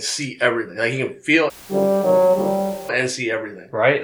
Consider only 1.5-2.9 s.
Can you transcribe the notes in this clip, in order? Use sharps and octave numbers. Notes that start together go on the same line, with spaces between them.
F#2 D3 F3 G3
D2 C3 D#3 F#3
D#2 D3 F3 G3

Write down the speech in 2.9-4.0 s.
and see everything. right.